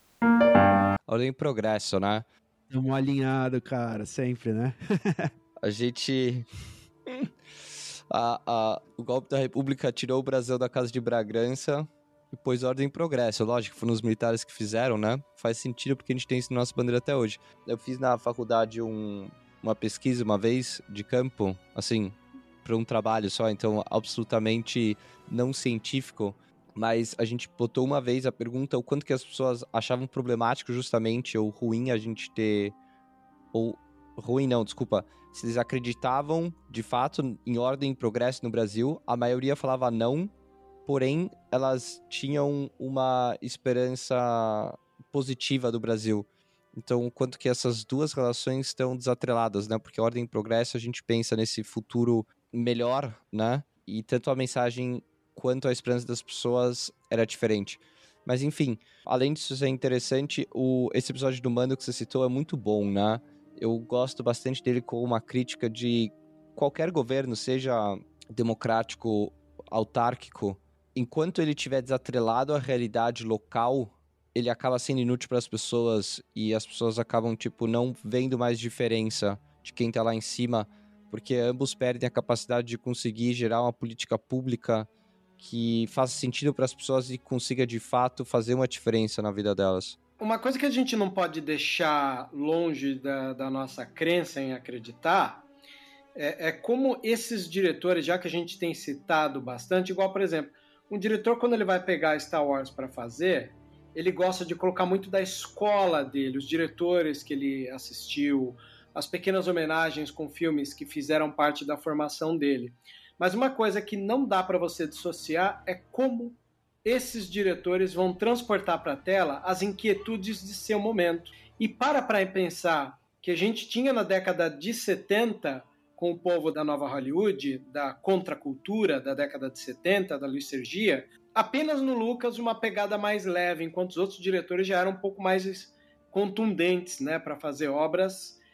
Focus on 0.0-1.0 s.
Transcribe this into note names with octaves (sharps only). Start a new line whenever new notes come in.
A#3
D5
G2